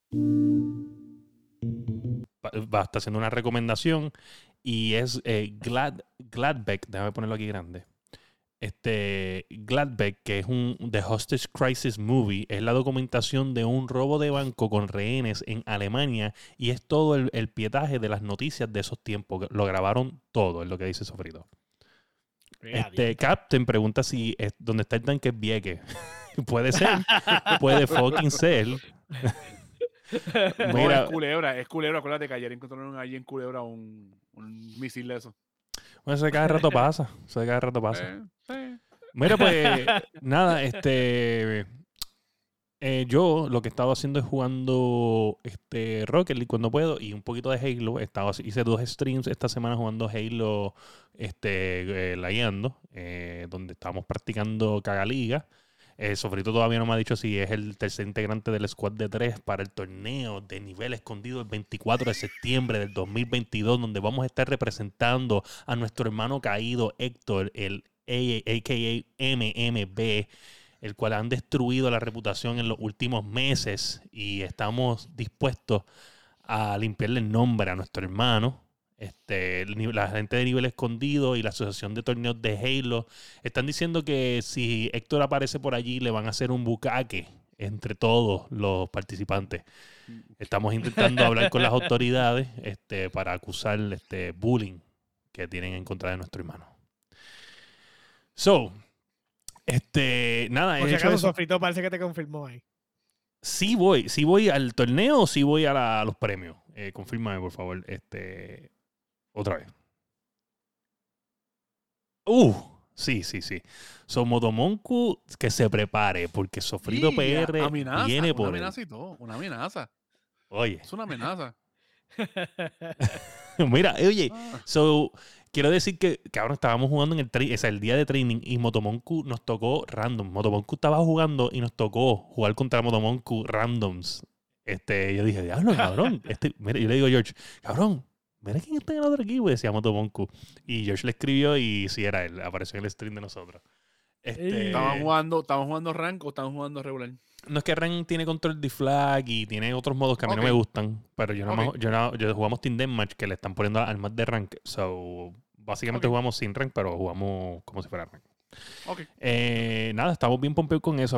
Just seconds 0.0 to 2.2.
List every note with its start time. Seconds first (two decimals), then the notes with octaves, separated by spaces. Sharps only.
0.12 A#2 D4
1.62 A#2
1.88 A2
2.04 B2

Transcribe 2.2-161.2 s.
va, estar haciendo una recomendación y es eh, Glad, Gladbeck, déjame ponerlo aquí grande. Este, Gladbeck, que es un The Hostage Crisis Movie, es la documentación de un robo de banco con rehenes en Alemania y es todo el, el pietaje de las noticias de esos tiempos. Lo grabaron todo, es lo que dice Sofrito. Este, Captain pregunta si es, donde está el tanque es Vieque. puede ser, puede fucking ser. No, Mira, es culebra, es culebra. Acuérdate que ayer encontraron allí en culebra un, un misil de eso. bueno, eso de cada rato pasa. Eso de cada rato pasa. Eh. Mira, pues, nada, este. Eh, yo lo que he estado haciendo es jugando este Rocket League cuando puedo y un poquito de Halo. He hice dos streams esta semana jugando Halo, este, eh, eh, donde estábamos practicando Cagaliga. Eh, Sofrito todavía no me ha dicho si es el tercer integrante del squad de tres para el torneo de nivel escondido el 24 de septiembre del 2022, donde vamos a estar representando a nuestro hermano caído Héctor, el a.k.a. MMB, el cual han destruido la reputación en los últimos meses y estamos dispuestos a limpiarle el nombre a nuestro hermano. Este, la gente de nivel escondido y la asociación de torneos de Halo están diciendo que si Héctor aparece por allí le van a hacer un bucaque entre todos los participantes. Estamos intentando hablar con las autoridades este, para acusar este bullying que tienen en contra de nuestro hermano. So, este, nada, Por si acaso. Sofrito parece que te confirmó ahí. Sí voy, sí voy al torneo o sí voy a, la- a los premios. Eh, confírmame, por favor. Este, otra vez. Uh, sí, sí, sí. So, Motomonku, que se prepare, porque Sofrito Y, PR amenaza, viene una por él. amenaza y todo, una amenaza. Oye, Es una amenaza. mira, oye, Ah, So, quiero decir que, cabrón, estábamos jugando en el, tra- o sea, el día de training y Motomonku nos tocó random. Motomonku estaba jugando y nos tocó jugar contra Motomonku randoms. Este, yo dije, diablo, cabrón. Este, mira, yo le digo a George, cabrón, mira quién está en el otro equipo. Y decía Motomonku. Y George le escribió y sí era él, apareció en el stream de nosotros. Este, ¿Estaban jugando, estaban jugando rank o estaban jugando regular? no es que Ren tiene control de flag y tiene otros modos que a mí no me gustan, pero yo no, yo no- yo jugamos Team Deathmatch que le están poniendo armas de rank. So, básicamente jugamos sin rank, pero jugamos como si fuera rank. Ok. Eh, nada, estamos bien pompeos con eso.